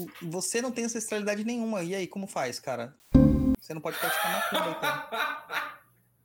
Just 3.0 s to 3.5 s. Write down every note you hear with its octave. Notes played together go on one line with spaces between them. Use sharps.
D2 C4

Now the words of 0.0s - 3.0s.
e, você não tem ancestralidade nenhuma. E aí, como faz, cara?